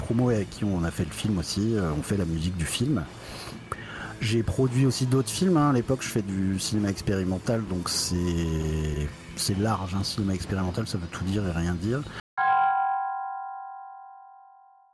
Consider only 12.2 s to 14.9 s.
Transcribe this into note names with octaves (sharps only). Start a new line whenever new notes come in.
F#5 G5 B5 C6 F6 G#6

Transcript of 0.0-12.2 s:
promo et avec qui on a fait le film aussi. on fait la musique du film. J'ai produit aussi d'autres films. Hein. À l'époque, je fais du cinéma expérimental, donc c'est c'est large, un hein, cinéma expérimental, ça veut tout dire et rien dire.